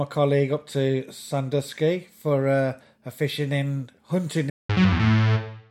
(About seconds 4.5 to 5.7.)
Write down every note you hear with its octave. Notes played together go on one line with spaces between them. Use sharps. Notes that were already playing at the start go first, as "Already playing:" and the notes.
G#2
F#3
G2
E2
A2